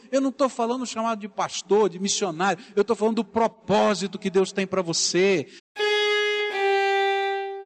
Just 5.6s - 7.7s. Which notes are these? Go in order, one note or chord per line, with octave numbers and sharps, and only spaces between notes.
G#4
G4